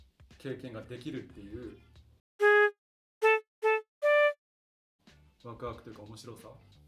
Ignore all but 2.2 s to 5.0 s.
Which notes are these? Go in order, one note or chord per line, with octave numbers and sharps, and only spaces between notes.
G#4
A4
A4
D5